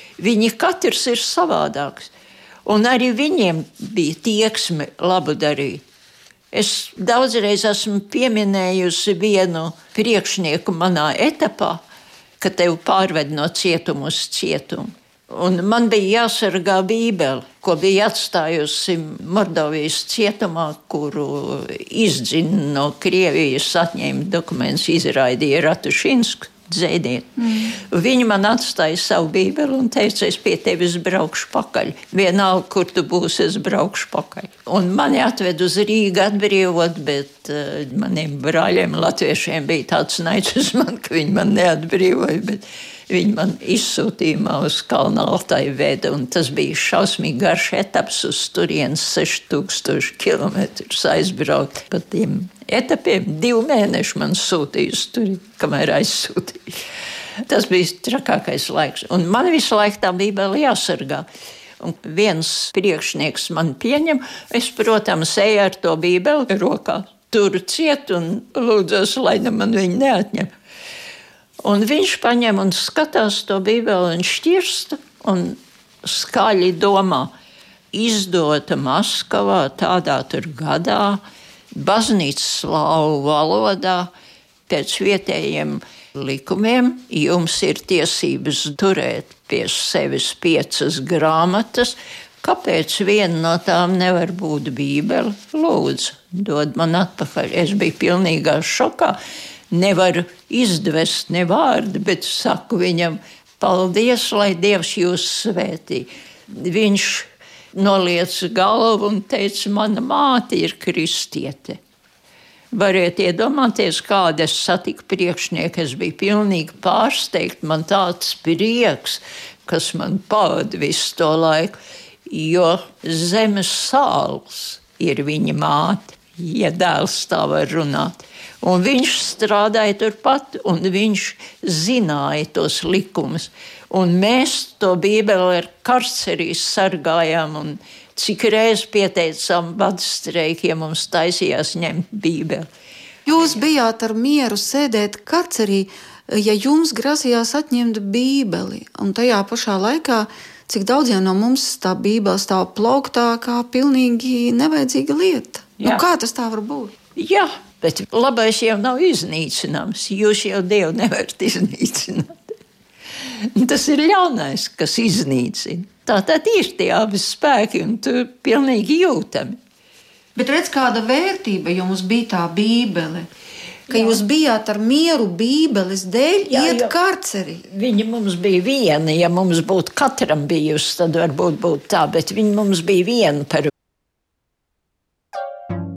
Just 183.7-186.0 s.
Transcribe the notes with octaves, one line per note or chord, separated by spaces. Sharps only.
C#5 D5 F5 G5
G2 E3 F3 C#4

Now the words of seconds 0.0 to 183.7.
viņi katrs ir savādāks. Un arī viņiem bija tieksme labu darīt. Es daudzreiz esmu pieminējusi vienu priekšnieku manā etapā, ka tevi pārved no cietuma uz cietumu. Un man bija jāsargā Bībele, ko bija atstājusi Mordovijas cietumā, kuru izdzina no Krievijas, atņēma dokumentus, izraidīja Ratušinsku dzēdiet. Mm. Viņi man atstāja savu bībeli un teica, es pie tevis braukšu pakaļ. Vienalga, kur tu būsi, es braukšu pakaļ. Un mani atved uz Rīgu atbrīvot, bet uh, maniem brāļiem latviešiem bija tāds naids uz mani, ka viņi man neatbrīvoja. Viņi man izsūtījumā uz Kalnu Altai veda, un tas bija šausmīgi garš etaps uz turienes 6000 km aizbraukt pa tiem etapiem. Divu mēnešu man sūtīja uz turieni, kamēr aizsūtīja. Tas bija trakākais laiks. Un man visu laiku tā bībele jāsargā. Un viens priekšnieks man pieņem, es, protams, eju ar to bībeli rokā, turu ciet un lūdzos, lai ne man viņu neatņem. Un viņš paņem un skatās to bībeli un šķirsta un skaļi domā, izdota Maskavā tādā tur gadā, baznīcas slāvu valodā, pēc vietējiem likumiem jums ir tiesības turēt pie sevis piecas grāmatas. Kāpēc viena no tām nevar būt Bībele? Lūdzu, dod man atpakaļ. Es biju pilnīgā šokā. Nevaru izdvest ne vārdu, bet saku viņam, paldies, lai Dievs jūs svētī. Viņš noliec galvu un teica, mana māte ir kristiete. Variet iedomāties, kāda es satiku priekšnieku. Es biju pilnīgi pārsteigts. Man tāds prieks, kas man pavada visu to laiku, jo zemes sāls ir viņa māte, ja dēls tā var runāt. Un viņš strādāja turpat, un viņš zināja tos likumus. Un mēs to Bībeli ar karcerīs sargājām. Un, cik reizes pieteicām badstreikiem, mums taisījās ņemt Bībeli. Jūs bijāt ar mieru sēdēt karcerī, ja jums grasījās atņemt Bībeli, un tajā pašā laikā, cik daudziem no mums tā Bībele stāv plauktā kā pilnīgi nevajadzīga lieta. Nu, Jā. Nu, kā tas tā var būt? Jā, bet labais jau nav iznīcināms. Jūs jau Dievu nevarat iznīcināt. Tas ir ļaunais, kas iznīcina. Tā tad ir tie abi spēki, un tur pilnīgi jūtami. Bet redz, kāda vērtība jums bija tā Bībele? Ka jā. jūs bijāt ar mieru Bībeles dēļ, jā, iet karcerī. Viņa mums bija viena. Ja mums būtu katram bijusi, tad varbūt būtu tā, bet viņa mums bija viena par